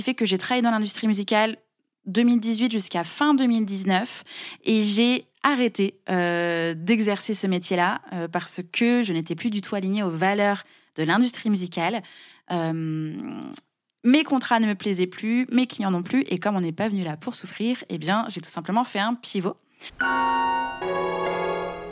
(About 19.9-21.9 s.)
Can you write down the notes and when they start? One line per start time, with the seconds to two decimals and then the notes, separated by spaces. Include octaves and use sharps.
20.01 F#2 F3 C4 G5 A#5 C#6 F6 F#6
20.82 C2 E3 F3 F#4 C#5 G#5 B5
21.26 G#4 F5